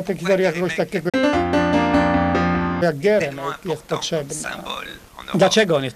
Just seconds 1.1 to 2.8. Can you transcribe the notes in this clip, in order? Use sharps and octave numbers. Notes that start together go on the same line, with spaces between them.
C4
D4
F2 F4
F3 D4
A#3 D4
F2 D4
F2
F3
F2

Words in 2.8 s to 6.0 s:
jak Geremek jest potrzebna. Dlaczego on jest